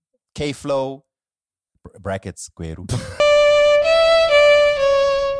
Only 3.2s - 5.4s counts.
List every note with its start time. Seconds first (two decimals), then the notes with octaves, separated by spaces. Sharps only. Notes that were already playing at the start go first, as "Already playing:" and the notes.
Already playing: D5
3.84 E5
4.31 D5
4.79 C#5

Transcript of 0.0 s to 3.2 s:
K Flow, br- brackets, Gweru,